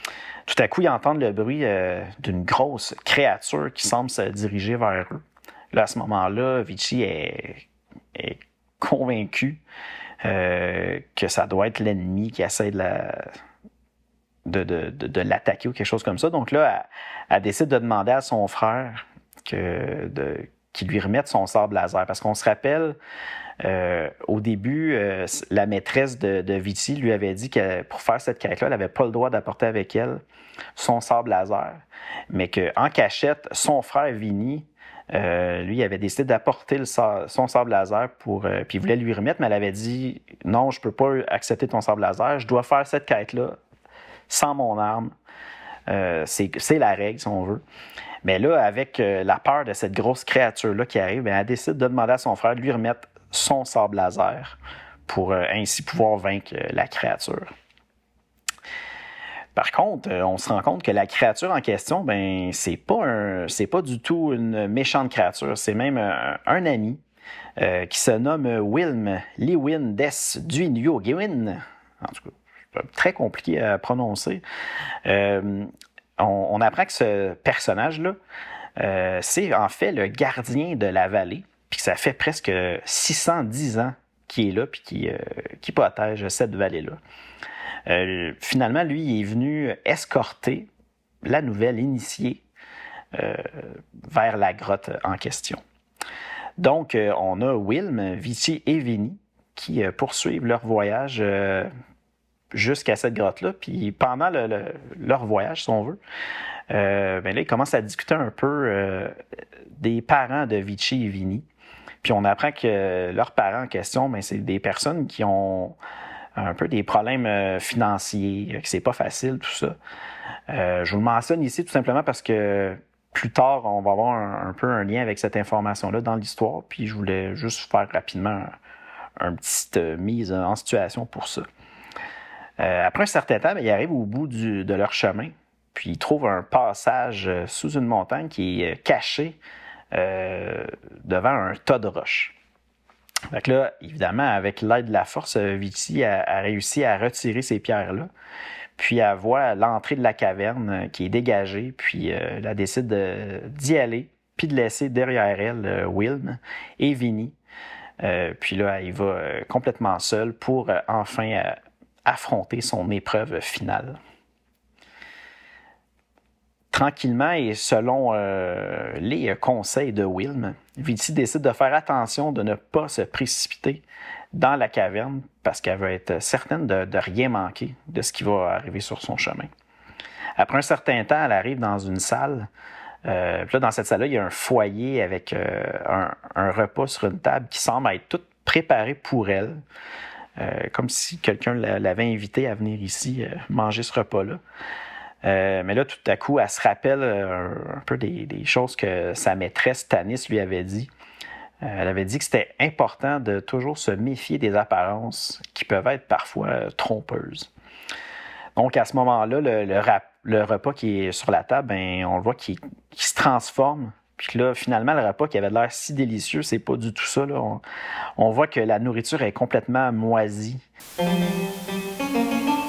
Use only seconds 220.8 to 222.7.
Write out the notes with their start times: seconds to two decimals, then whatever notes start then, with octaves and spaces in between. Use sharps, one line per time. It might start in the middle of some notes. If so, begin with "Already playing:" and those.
220.99 F3
221.06 G3
221.22 G3
221.68 G3
222.00 C#4
222.15 A#3
222.31 C#4
222.47 D4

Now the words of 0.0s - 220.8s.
Tout à coup, ils entendent le bruit d'une grosse créature qui semble se diriger vers eux. Là, à ce moment-là, Vici est, est convaincu que ça doit être l'ennemi qui essaie de la, de, de, l'attaquer ou quelque chose comme ça. Donc là, elle, décide de demander à son frère que de qu'il lui remette son sable laser. Parce qu'on se rappelle, euh, au début, euh, la maîtresse de, de Viti lui avait dit que pour faire cette quête-là, elle n'avait pas le droit d'apporter avec elle son sable laser, mais qu'en cachette, son frère Vinny, euh, lui, avait décidé d'apporter son sable laser pour, puis il voulait lui remettre, mais elle avait dit non, je peux pas accepter ton sable laser, je dois faire cette quête-là sans mon arme. Euh, c'est la règle, si on veut. Mais là, avec euh, la peur de cette grosse créature-là qui arrive, ben, elle décide de demander à son frère de lui remettre son sable laser pour euh, ainsi pouvoir vaincre la créature. Par contre, on se rend compte que la créature en question, ben, c'est pas pas du tout une méchante créature. C'est même un, ami qui se nomme Wilm Liwin Des Gewin. En tout cas, très compliqué à prononcer. Euh, on, apprend que ce personnage-là, euh, c'est en fait le gardien de la vallée, puis que ça fait presque 610 ans qu'il est là, puis qui, euh, protège cette vallée-là. finalement, lui, il est venu escorter la nouvelle initiée vers la grotte en question. Donc, on a Wilm, Vici et Vinny qui poursuivent leur voyage jusqu'à cette grotte-là. Puis pendant leur voyage, si on veut, euh, ben là, ils commencent à discuter un peu euh, des parents de Vici et Vini. Puis on apprend que leurs parents en question, ben, c'est des personnes qui ont un peu des problèmes euh, financiers, que c'est pas facile, tout ça. je vous le mentionne ici tout simplement parce que plus tard, on va avoir un, peu un lien avec cette information-là dans l'histoire. Puis je voulais juste faire rapidement une petite mise en situation pour ça. Après un certain temps, ben, ils arrivent au bout de leur chemin, puis ils trouvent un passage sous une montagne qui est caché devant un tas de roches. Fait là, évidemment, avec l'aide de la force, Vici a, réussi à retirer ces pierres-là. Puis elle voit l'entrée de la caverne qui est dégagée, puis elle décide d'y aller, puis de laisser derrière elle Wilm et Vinny euh, puis là, il va euh, complètement seul pour euh, enfin affronter son épreuve finale. Tranquillement et selon les conseils de Wilm, Vici décide de faire attention de ne pas se précipiter dans la caverne parce qu'elle veut être certaine de, rien manquer de ce qui va arriver sur son chemin. Après un certain temps, elle arrive dans une salle euh, dans cette salle-là, il y a un foyer avec euh, un, repas sur une table qui semble être tout préparé pour elle, euh, comme si quelqu'un l'avait invité à venir ici manger ce repas-là. mais là, tout à coup, elle se rappelle un, peu des, choses que sa maîtresse Tanis lui avait dit. elle avait dit que c'était important de toujours se méfier des apparences qui peuvent être parfois trompeuses. Donc, à ce moment-là, le, repas qui est sur la table, ben, on le voit qui, se transforme. Puis là, finalement, le repas qui avait l'air si délicieux, c'est pas du tout ça. Là. On, voit que la nourriture est complètement moisie,